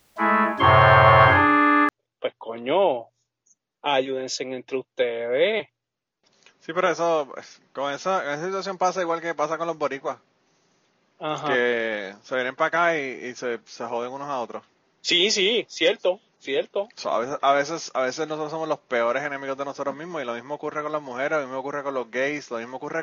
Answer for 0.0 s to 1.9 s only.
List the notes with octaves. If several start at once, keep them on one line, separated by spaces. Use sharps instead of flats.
G#3 A3 E4
F#2 A2 C3 C#5 C6
D4 G#4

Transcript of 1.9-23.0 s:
Pues coño, ayúdense entre ustedes. Sí, pero eso, con esa, esa situación pasa igual que pasa con los boricuas, Ajá. que se vienen para acá y, y se, se joden unos a otros. Sí, sí, cierto, cierto. A, veces, a veces a veces nosotros somos los peores enemigos de nosotros mismos y lo mismo ocurre con las mujeres, lo mismo ocurre con los gays, lo mismo ocurre